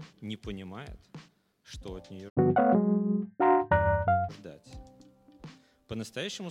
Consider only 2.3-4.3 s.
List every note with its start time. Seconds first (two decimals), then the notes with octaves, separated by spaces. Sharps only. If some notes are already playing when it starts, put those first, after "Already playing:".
2.37 G2 D3 F3 G3 B3 F#4
2.56 A3 B3 C#5 F5 F#5
2.72 F#3 G#3
3.40 D4 F#4 F5 F#5 A#5 C6
3.71 E2 G2 D5 A#5 F#6
4.07 F#2 F5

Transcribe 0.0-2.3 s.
не понимает, что от нее